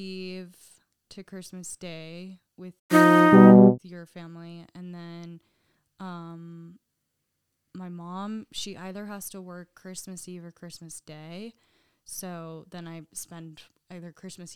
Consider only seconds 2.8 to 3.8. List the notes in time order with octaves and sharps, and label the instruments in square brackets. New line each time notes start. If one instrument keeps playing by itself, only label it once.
[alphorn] F3 [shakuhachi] D#4
[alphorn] B2 [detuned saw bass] G3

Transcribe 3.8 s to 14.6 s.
your family and then um my mom, she either has to work Christmas Eve or Christmas Day. So then I spend either Christmas